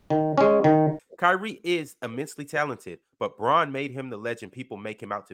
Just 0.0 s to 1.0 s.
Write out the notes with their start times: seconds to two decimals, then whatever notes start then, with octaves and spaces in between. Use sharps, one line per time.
0.10 D#3
0.38 G#3 C#4
0.64 D#3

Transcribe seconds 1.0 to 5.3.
Kyrie is immensely talented, but Bron made him the legend people make him out to